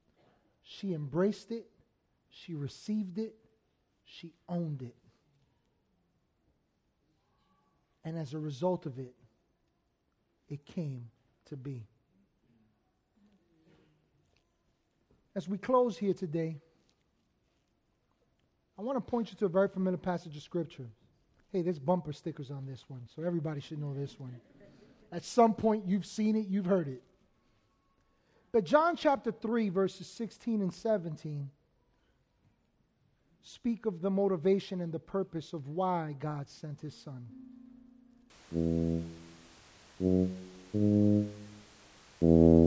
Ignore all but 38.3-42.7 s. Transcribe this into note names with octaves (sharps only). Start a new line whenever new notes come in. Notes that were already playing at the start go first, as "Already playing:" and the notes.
E2
F#2
G#2
E2